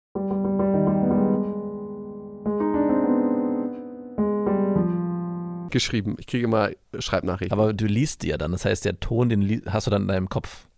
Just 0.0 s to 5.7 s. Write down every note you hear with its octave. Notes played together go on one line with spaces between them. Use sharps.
G3
G3
G3
G3
D#3
G3
B3
G3
G#3
G#3
D#4
D4
C4
B3
G#3
G3
F3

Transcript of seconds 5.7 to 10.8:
Geschrieben. Ich kriege immer Schreibnachrichten. Aber du liest die ja dann. Das heißt, der Ton, den hast du dann in deinem Kopf.